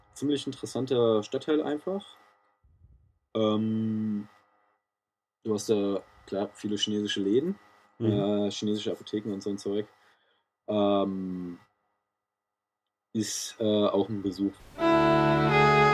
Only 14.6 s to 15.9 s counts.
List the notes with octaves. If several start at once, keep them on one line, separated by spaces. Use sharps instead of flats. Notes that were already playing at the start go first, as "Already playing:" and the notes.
D2 D3 A3 D4 E4 F#4
G#4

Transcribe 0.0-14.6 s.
ziemlich interessanter Stadtteil einfach. Ähm, du hast da, klar, viele chinesische Läden, Mhm. äh, chinesische Apotheken und so ein Zeug. Ähm, ist äh, auch ein Besuch